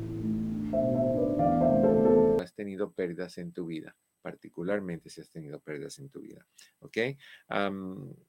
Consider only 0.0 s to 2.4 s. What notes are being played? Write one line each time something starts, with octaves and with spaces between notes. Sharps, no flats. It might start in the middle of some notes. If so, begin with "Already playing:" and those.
Already playing: A1 A2
A1
D4
C5 E5
B2
C5 E5
D4
B4 D5
E2 D5 F5
C5 E5
F1
A4 C5
E2
A4